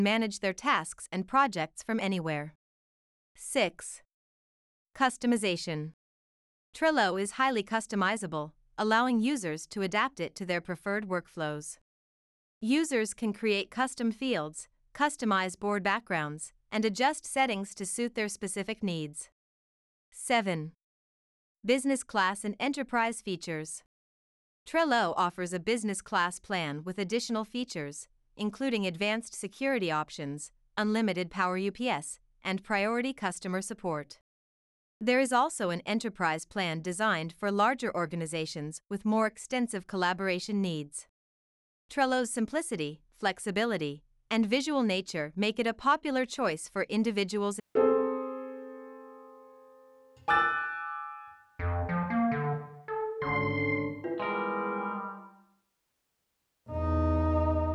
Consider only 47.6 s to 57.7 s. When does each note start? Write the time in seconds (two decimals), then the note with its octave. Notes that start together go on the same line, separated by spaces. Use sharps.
47.75 C4 G#4 A4
50.28 G#5 D6 E6 F#6 A6
51.59 F2
51.89 F3
52.10 A#3
52.32 D3
52.88 A4
53.22 G#1 D3 C#4 D4 C6
54.04 E3 F4
54.20 E2 G3 G#3 A#4
56.70 E2 D#4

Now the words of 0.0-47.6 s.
manage their tasks and projects from anywhere. 6. Customization. Trello is highly customizable, allowing users to adapt it to their preferred workflows. Users can create custom fields, customize board backgrounds, and adjust settings to suit their specific needs. 7. Business class and enterprise features. Trello offers a business class plan with additional features, including advanced security options, unlimited power-ups, and priority customer support. There is also an enterprise plan designed for larger organizations with more extensive collaboration needs. Trello's simplicity, flexibility, and visual nature make it a popular choice for individuals